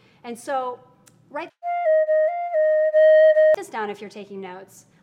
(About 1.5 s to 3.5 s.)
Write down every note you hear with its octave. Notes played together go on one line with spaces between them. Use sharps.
F5
D#5
D#5
F5
F5
D#5
D#5
D#5